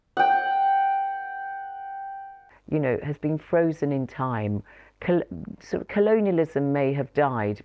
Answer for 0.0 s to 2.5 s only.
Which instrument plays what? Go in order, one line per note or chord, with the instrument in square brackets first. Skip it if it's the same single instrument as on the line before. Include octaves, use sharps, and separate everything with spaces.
[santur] F#5 G5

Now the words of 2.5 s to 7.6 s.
you know, has been frozen in time. Col- sort of colonialism may have died,